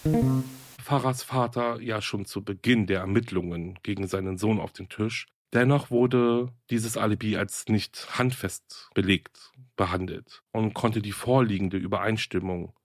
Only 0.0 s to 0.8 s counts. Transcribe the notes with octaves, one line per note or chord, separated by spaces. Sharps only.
D#3
A#3
C3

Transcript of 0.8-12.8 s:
Farahs Vater ja schon zu Beginn der Ermittlungen gegen seinen Sohn auf den Tisch Dennoch wurde dieses Alibi als nicht handfest belegt behandelt und konnte die vorliegende Übereinstimmung